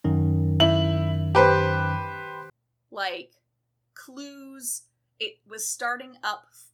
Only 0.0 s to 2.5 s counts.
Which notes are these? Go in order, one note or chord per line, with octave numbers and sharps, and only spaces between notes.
F#2 D#3 C#4
E4 F#7
G4 B4 C5